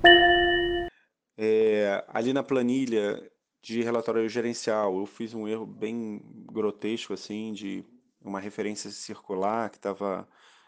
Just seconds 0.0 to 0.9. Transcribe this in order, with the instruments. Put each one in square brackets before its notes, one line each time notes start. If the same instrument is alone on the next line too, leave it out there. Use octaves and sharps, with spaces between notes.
[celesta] F4 F5 A6 A#6 F#7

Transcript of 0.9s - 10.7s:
É, ali na planilha de relatório gerencial, eu fiz um erro bem grotesco, assim, de uma referência circular que estava